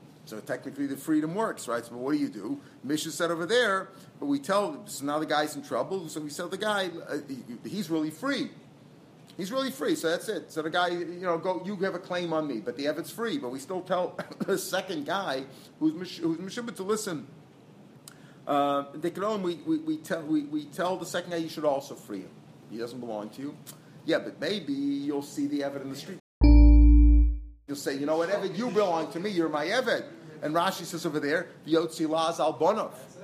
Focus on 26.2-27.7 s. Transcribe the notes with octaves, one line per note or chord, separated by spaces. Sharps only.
A1 D4